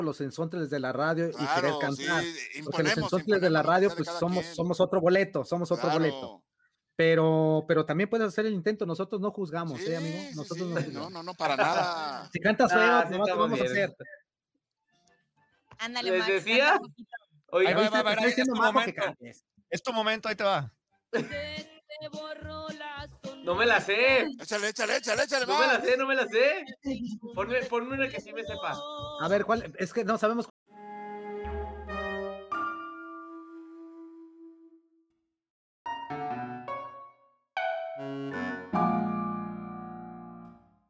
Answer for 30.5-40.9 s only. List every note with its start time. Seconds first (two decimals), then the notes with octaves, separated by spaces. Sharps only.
30.72 G#3 G#4
31.44 D2
31.89 G3 D#5
32.52 E4 D6 F6
35.86 A#5
36.10 D3
36.30 B2
36.68 C#5
37.57 E5 F#5
37.98 C#3
38.31 F#2 B3 F#6 A6
38.73 A#1 G#3 F5 F#5 G#5 D6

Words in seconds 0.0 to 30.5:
los ensontres de la radio y querer cantar. porque los ensontres de la radio, pues somos, somos otro boleto, somos otro boleto. Pero, pero también puedes hacer el intento, nosotros no juzgamos, ¿eh, amigo? Nosotros no, no, no, para nada. Si cantas feo, ah, no vamos a hacer. Ándale, Max. decía? Oye, va, va, va, es, tu momento. Es tu momento, ahí te va. No me la sé. Échale, échale, échale, échale. No me la sé, no me la sé. Ponme, ponme una que sí me sepa. A ver, ¿cuál? Es que no sabemos.